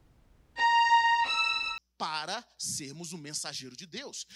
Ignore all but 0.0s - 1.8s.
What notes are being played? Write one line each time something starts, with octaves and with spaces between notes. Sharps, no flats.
A#5
E6